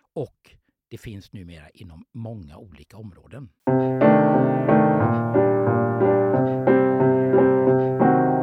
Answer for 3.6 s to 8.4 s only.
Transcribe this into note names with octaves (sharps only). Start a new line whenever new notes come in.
C3
D#3 A3 D4
C3
D#3 A3 D4
A#2
G3 D4
A#2
G3 D4
C3
G3 C4
C3
G3
C4
C3
D#3 F#3 C4 F#4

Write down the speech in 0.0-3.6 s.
Och det finns numera inom många olika områden.